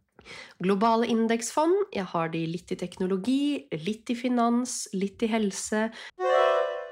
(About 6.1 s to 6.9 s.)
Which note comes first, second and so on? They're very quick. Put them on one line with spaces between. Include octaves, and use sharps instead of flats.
F#4 C5 D5 E5 B4